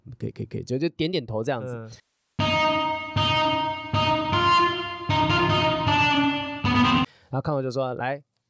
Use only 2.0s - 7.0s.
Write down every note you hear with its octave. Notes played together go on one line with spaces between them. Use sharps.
D#4
D#4
D#4
F4
D#4
F4
D#4
D4
B3
B3
C4